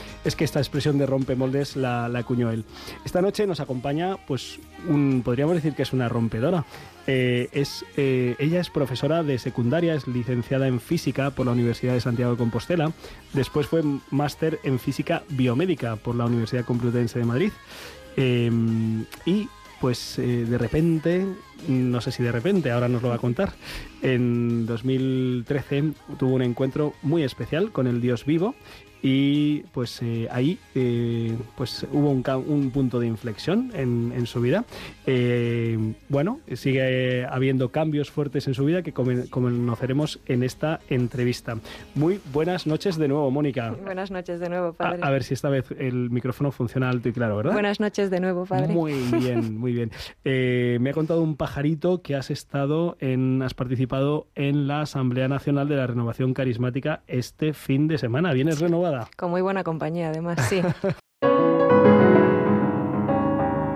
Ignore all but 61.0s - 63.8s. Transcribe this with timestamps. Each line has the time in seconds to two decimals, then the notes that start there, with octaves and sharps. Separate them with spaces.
61.22 B3 C#4 C#5
61.38 E3
61.53 B3
61.60 C#5
61.69 G#2 B3 B4
61.84 G#2 G#3 G#4
62.00 E3 F#3 F#4
62.15 G#2 E3 E4
62.31 G#2
62.46 G#2
62.62 G#2
62.78 G#2
62.93 G#2
63.08 D#2 C#4
63.24 D#3
63.39 D#2
63.54 D#3